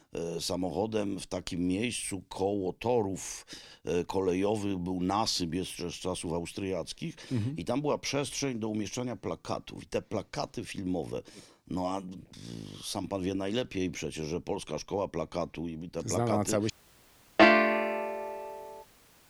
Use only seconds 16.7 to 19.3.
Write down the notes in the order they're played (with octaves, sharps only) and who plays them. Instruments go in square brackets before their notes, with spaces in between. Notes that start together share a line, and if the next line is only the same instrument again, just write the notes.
[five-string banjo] A3 D4 F4 G4